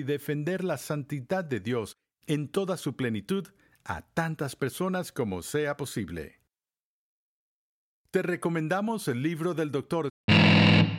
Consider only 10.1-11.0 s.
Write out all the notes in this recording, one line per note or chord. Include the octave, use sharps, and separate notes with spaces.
G#2 E3